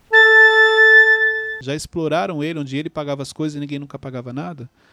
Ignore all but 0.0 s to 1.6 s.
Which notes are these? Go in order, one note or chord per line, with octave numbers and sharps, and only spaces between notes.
A4 A6